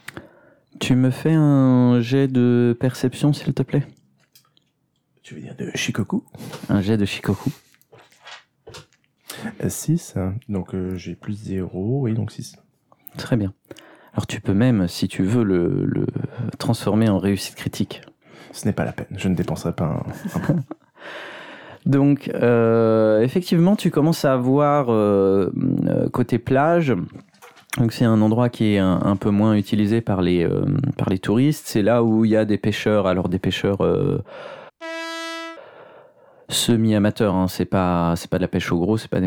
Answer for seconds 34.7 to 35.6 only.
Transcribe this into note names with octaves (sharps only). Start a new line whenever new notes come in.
E4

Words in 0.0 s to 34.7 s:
Tu me fais un jet de perception, s'il te plaît? Tu veux dire de Shikoku? Un jet de Shikoku. 6. Donc, euh, j'ai plus 0. Oui, donc 6. Très bien. Alors tu peux même, si tu veux, le, le transformer en réussite critique. Ce n'est pas la peine. Je ne dépenserai pas un, un point. Donc, euh, effectivement, tu commences à voir euh, euh, côté plage. Donc, c'est un endroit qui est un, un peu moins utilisé par les euh, par les touristes. C'est là où il y a des pêcheurs. Alors des pêcheurs,